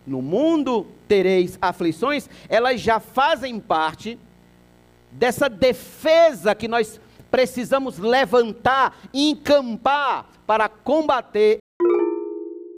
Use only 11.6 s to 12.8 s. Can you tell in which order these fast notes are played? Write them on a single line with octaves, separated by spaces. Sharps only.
F4 A#4 G#4 G#5 E4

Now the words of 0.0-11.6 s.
no mundo tereis aflições, elas já fazem parte dessa defesa que nós precisamos levantar, encampar para combater